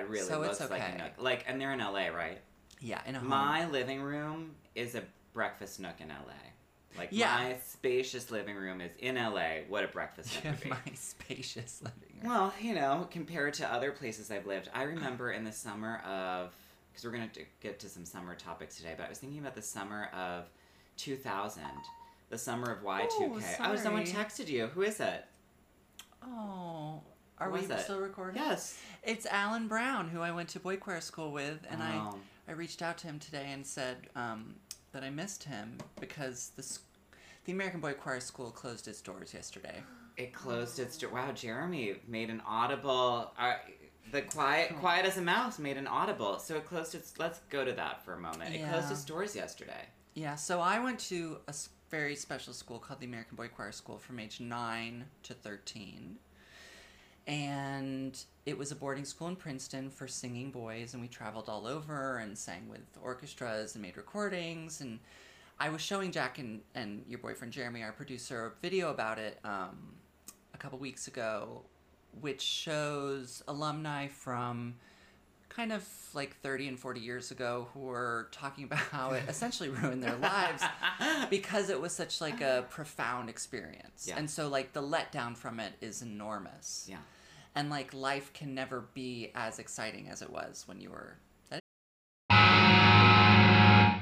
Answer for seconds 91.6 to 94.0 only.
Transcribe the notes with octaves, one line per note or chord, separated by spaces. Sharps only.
G#2 F#3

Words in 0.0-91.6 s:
It really So looks it's like a nook. Like, and they're in LA, right? yeah, in a home. My living room is a breakfast nook in LA. Like Yeah. my spacious living room is in LA. What a breakfast Yeah, my spacious living room. Well, you know, compared to other places I've lived, I remember in the summer of because we're gonna get to some summer topics today, but I was thinking about the summer of 2000, the summer of Y2K. oh, someone texted you. Who is it? Oh, are we it? still recording? Yes. It's Alan Brown, who I went to boy choir school with, and Oh. I I reached out to him today and said um, that I missed him because the the American Boy Choir School closed its doors yesterday. It closed its door. Wow, Jeremy made an audible. Uh, the quiet, quiet as a mouse made an audible. So it closed its. Let's go to that for a moment. It closed its doors yesterday. Yeah, so I went to a very special school called the American Boy Choir School from age 9 to 13. And it was a boarding school in Princeton for singing boys, and we traveled all over and sang with orchestras and made recordings. And I was showing Jack and, and your boyfriend Jeremy, our producer, a video about it um, a couple weeks ago, which shows alumni from kind of like 30 and 40 years ago who were talking about how it essentially ruined their lives because it was such like a profound experience Yeah. and so like the letdown from it is enormous Yeah. And like life can never be as exciting as it was when you were that